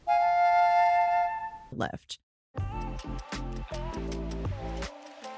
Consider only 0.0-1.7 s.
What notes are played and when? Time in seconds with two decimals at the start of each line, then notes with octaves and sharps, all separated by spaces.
0.07 F5 G#5
0.21 A5